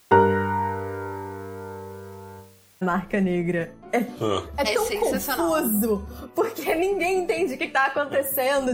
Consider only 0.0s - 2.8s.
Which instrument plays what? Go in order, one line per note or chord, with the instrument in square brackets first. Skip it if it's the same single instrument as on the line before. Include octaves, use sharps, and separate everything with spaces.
[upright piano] G2 A#4 A#5 F#6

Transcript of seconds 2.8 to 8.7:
Marca Negra. É, Ah. é É tão confuso, porque ninguém entende o que tá acontecendo.